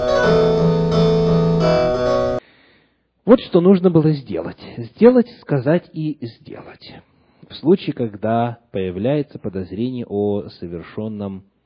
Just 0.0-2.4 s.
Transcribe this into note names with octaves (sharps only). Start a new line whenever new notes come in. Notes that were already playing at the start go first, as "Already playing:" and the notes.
Already playing: B2
C#5
B4
E2 A3 A4
E2
E2 A3 A4
E2
B2 E4
B2
C#4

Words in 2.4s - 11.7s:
Вот что нужно было сделать. Сделать, сказать и сделать. В случае, когда появляется подозрение о совершенном